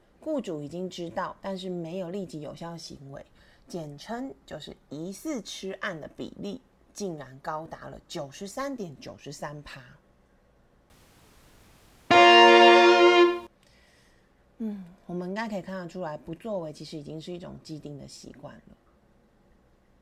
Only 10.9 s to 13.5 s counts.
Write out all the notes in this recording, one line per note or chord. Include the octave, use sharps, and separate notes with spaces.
A#3 F4 C#5 A#5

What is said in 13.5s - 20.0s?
嗯，我们应该可以看得出来，不作为其实已经是一种既定的习惯了。